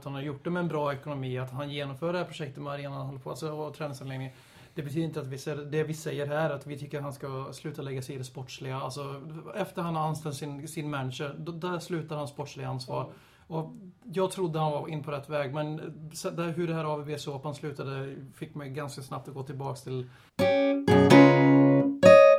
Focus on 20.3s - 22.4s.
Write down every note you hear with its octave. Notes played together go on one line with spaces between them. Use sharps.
C#4 G4
F#2 B2 G#4
C#3 G#3 C#4 F4 A#4 B4
C#5 D#5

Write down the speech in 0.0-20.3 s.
Han har gjort det med en bra ekonomi. Att han genomför det här projektet med arenan han håller på alltså, och träningsanläggningen. Det betyder inte att vi säger, det vi säger här att vi tycker att han ska sluta lägga sig i det sportsliga. Alltså, efter han har anställt sin, sin manager, då, där slutar hans sportsliga ansvar. Och jag trodde han var in på rätt väg, men där, hur det här AVB-såpan slutade fick mig ganska snabbt att gå tillbaks till